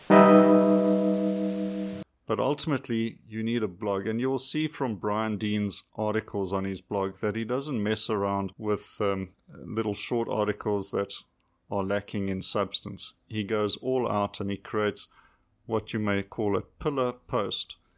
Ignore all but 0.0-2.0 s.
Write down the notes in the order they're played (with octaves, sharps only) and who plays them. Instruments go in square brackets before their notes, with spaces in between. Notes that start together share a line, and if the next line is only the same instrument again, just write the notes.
[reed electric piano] G3 D#4 B4 D#5 E5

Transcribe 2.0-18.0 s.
But ultimately, you need a blog. And you'll see from Brian Dean's articles on his blog that he doesn't mess around with um, little short articles that are lacking in substance. He goes all out and he creates what you may call a pillar post.